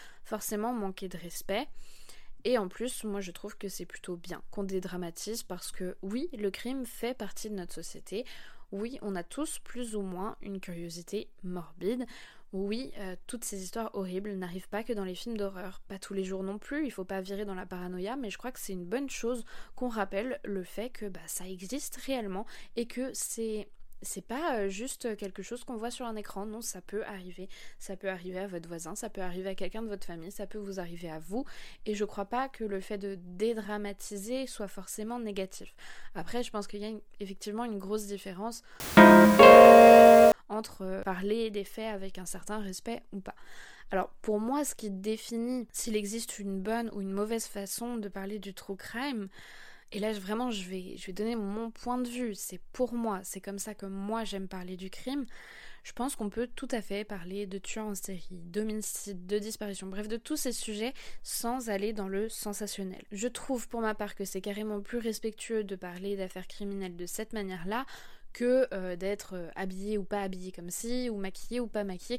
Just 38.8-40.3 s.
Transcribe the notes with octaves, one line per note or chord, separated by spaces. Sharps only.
F3 G#3 D#4 E4
A#3 G#4 C5 C#5 D#5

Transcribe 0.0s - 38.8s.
forcément manquer de respect. Et en plus, moi je trouve que c'est plutôt bien qu'on dédramatise parce que oui, le crime fait partie de notre société. Oui, on a tous plus ou moins une curiosité morbide. Oui, euh, toutes ces histoires horribles n'arrivent pas que dans les films d'horreur. Pas tous les jours non plus, il faut pas virer dans la paranoïa, mais je crois que c'est une bonne chose qu'on rappelle le fait que bah, ça existe réellement et que c'est c'est pas euh, juste quelque chose qu'on voit sur un écran, non, ça peut arriver. Ça peut arriver à votre voisin, ça peut arriver à quelqu'un de votre famille, ça peut vous arriver à vous. Et je crois pas que le fait de dédramatiser soit forcément négatif. Après, je pense qu'il y a effectivement une grosse différence